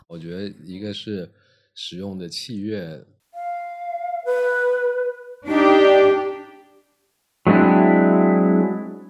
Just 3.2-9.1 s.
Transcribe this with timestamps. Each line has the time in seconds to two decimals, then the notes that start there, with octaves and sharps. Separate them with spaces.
3.34 F5
4.25 B4
5.47 D4 D#4 G4
7.47 F#3 G#3 C4 D4 E4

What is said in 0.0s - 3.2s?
我觉得一个是使用的器乐。